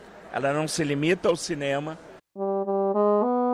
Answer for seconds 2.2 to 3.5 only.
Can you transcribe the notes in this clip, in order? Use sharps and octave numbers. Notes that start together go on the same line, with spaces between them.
G3
G3
G#3
B3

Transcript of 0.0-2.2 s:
Ela não se limita ao cinema,